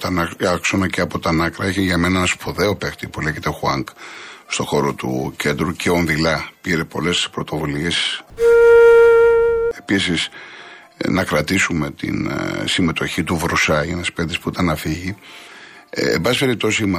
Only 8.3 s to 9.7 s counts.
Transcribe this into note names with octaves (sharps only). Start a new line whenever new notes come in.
A#4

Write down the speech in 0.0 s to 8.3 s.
τα άξονα και από τα άκρα. Είχε για μένα ένα σπουδαίο παίχτη που λέγεται Χουάνκ στο χώρο του κέντρου και ο Ονδιλά πήρε πολλές πρωτοβουλίες.